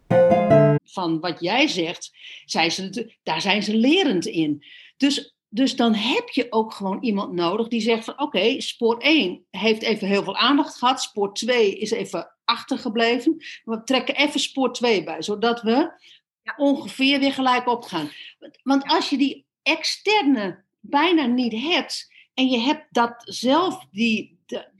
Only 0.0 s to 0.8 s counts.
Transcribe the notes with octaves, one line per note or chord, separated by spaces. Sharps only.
F3 F#5
G#3 F5
D3 E5